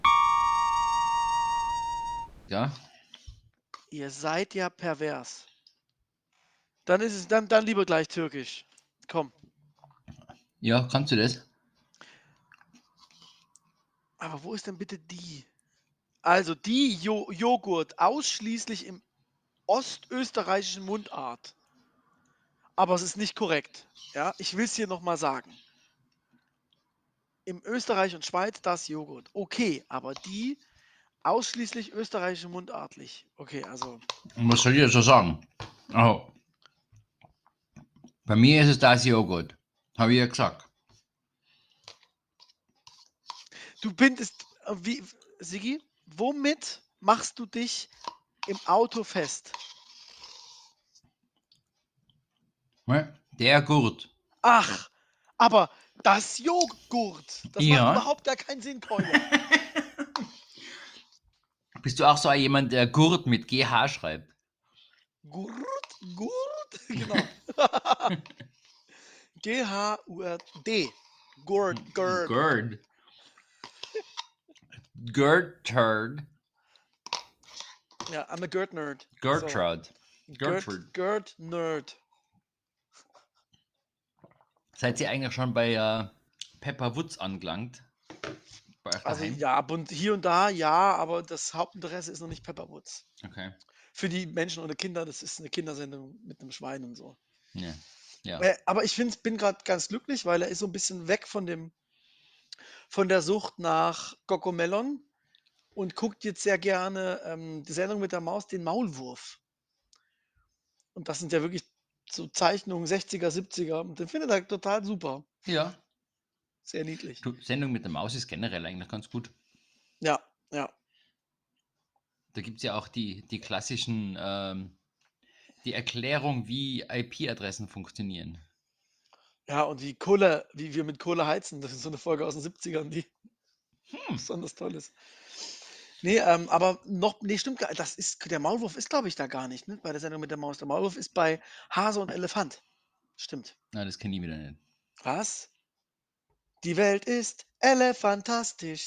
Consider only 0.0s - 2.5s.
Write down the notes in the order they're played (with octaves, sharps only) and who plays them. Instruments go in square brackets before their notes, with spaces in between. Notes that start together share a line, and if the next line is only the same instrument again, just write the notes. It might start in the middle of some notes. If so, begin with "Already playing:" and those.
[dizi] A#5 [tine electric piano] C#6 D6